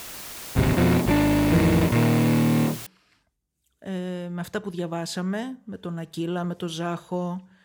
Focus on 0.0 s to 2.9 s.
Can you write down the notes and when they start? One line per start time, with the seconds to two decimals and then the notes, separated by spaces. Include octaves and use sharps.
0.56 D1 G#1 C3
0.77 F2 G#2 B2 F3
1.06 G#1 F3 D4
1.52 A1 F2 D#3 E3
1.92 A#2 D#3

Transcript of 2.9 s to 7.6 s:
ε, με αυτά που διαβάσαμε, με τον Ακύλα, με τον Ζάχο,